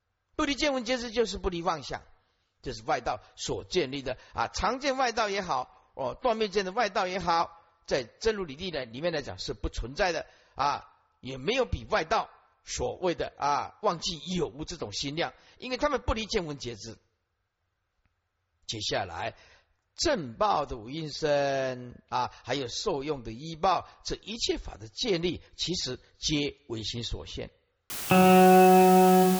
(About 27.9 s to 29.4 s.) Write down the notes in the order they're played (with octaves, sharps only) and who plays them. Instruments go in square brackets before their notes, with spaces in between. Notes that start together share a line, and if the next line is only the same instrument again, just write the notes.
[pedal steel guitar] F#3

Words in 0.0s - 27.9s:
不离见闻皆知就是不离妄想，这是外道所建立的啊。常见外道也好，哦，断灭见的外道也好，在真如理地的里面来讲是不存在的啊，也没有比外道所谓的啊忘记有无这种心量，因为他们不离见闻皆知。接下来，正报的五阴身啊，还有受用的医报，这一切法的建立，其实皆唯心所现。